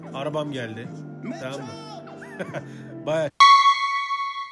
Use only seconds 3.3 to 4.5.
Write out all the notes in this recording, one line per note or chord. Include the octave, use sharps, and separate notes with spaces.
C#6 B6 C7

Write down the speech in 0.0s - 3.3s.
Arabam geldi. Tamam mı? Baya